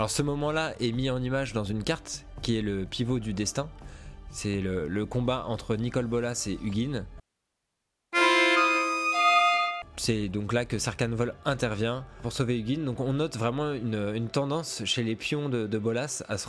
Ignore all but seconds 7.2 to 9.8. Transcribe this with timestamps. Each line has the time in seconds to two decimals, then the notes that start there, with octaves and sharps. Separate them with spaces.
8.14 E4 F4 C5
8.57 D#6
9.12 F5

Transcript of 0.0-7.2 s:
Alors ce moment-là est mis en image dans une carte qui est le pivot du destin. C'est le, le combat entre Nicole Bolas et Hugin.